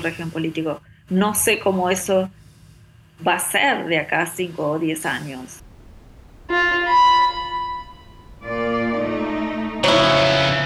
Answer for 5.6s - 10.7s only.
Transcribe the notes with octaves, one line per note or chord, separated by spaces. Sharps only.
F4
B5
A#2 F4 D5
A3 D#4
F2 C#3 F#3 B3 E4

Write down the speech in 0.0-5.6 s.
régimen político. No sé cómo eso va a ser de acá a 5 o 10 años,